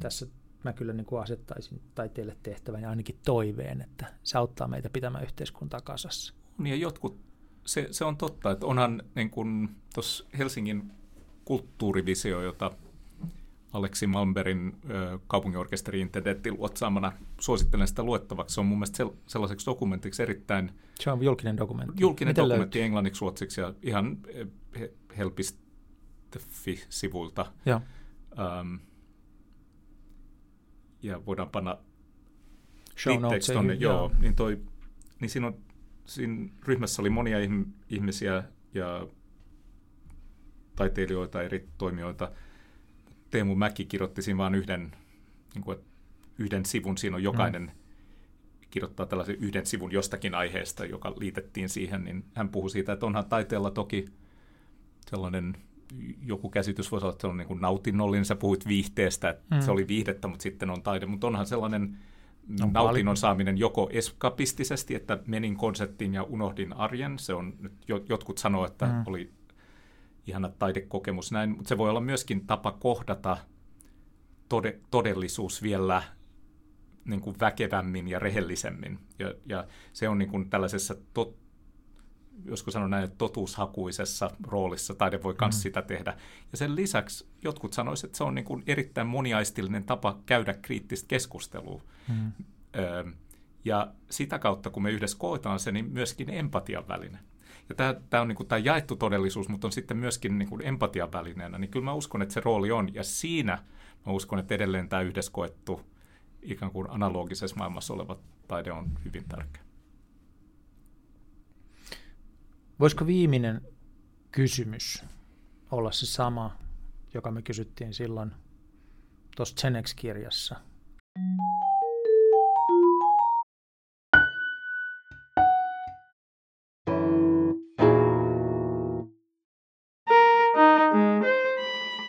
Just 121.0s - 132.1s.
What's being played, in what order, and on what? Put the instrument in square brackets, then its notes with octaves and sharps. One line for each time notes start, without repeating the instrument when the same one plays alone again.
[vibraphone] F#3
G#5
G5
A#4
A4
G5
A#5
F4
B5
G#5
A#5
[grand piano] F#6
F#5
[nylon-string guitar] F#2 D3 E3 E4
E2 A#2 D#4 E4 F#4 G#4
[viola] A#4
D#4
G#3
C5
B5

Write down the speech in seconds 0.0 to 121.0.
tässä mä kyllä niin kuin asettaisin taiteelle tehtävän ja ainakin toiveen, että se auttaa meitä pitämään yhteiskuntaa kasassa. Niin ja jotkut, se, se on totta, että onhan niin kuin tuossa Helsingin kulttuurivisio, jota Aleksi Malmberin kaupunginorkesteri intendentti luotsaamana. Suosittelen sitä luettavaksi. Se on mun mielestä sellaiseksi dokumentiksi erittäin... Se on julkinen dokumentti. Julkinen Miten dokumentti löytyy? englanniksi, ruotsiksi ja ihan helpist.fi-sivuilta. Ja. Um, ja voidaan panna Show notes tonne, joo, joo. Niin, toi, niin siinä, on, siinä ryhmässä oli monia ihmisiä ja taiteilijoita, eri toimijoita. Teemu Mäki kirjoitti siinä vain yhden, niin kuin, yhden sivun. Siinä on jokainen mm. kirjoittaa tällaisen yhden sivun jostakin aiheesta, joka liitettiin siihen. Niin hän puhui siitä, että onhan taiteella toki sellainen joku käsitys voisi olla, että se on niin kuin nautinnollinen. Sä puhuit viihteestä, että mm. se oli viihdettä, mutta sitten on taide. Mutta onhan sellainen on nautinnon paljon. saaminen joko eskapistisesti, että menin konserttiin ja unohdin arjen. Se on nyt, jotkut sanoo, että mm. oli ihana taidekokemus näin, mutta se voi olla myöskin tapa kohdata tode, todellisuus vielä niin kuin väkevämmin ja rehellisemmin. Ja, ja se on niin kuin tällaisessa tot, joskus sanon näin, että totuushakuisessa roolissa taide voi myös mm. sitä tehdä. Ja sen lisäksi jotkut sanoisivat, että se on niin kuin erittäin moniaistillinen tapa käydä kriittistä keskustelua. Mm. Öö, ja sitä kautta, kun me yhdessä koetaan se, niin myöskin empatian väline. Ja tämä, tämä on niin kuin tämä jaettu todellisuus, mutta on sitten myöskin niin kuin empatian välineenä. Niin kyllä mä uskon, että se rooli on. Ja siinä mä uskon, että edelleen tämä yhdessä koettu ikään kuin analogisessa maailmassa oleva taide on hyvin tärkeä. Voisiko viimeinen kysymys olla se sama, joka me kysyttiin silloin tuossa Genex-kirjassa